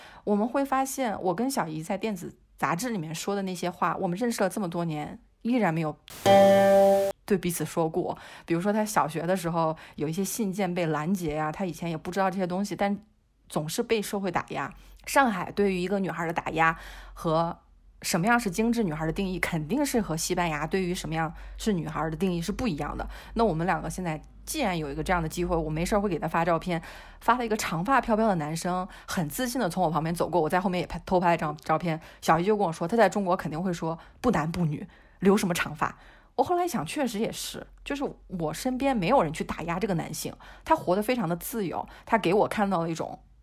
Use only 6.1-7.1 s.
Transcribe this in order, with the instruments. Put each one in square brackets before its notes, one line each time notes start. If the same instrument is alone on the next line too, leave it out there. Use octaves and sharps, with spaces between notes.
[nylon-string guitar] G3